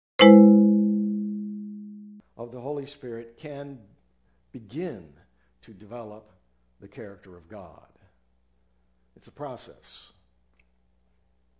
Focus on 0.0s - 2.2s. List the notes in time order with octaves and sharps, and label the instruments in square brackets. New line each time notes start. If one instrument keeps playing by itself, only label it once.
[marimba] G#3 E4 B4 C5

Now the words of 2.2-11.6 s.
of the Holy Spirit, can begin to develop the character of God. It's a process.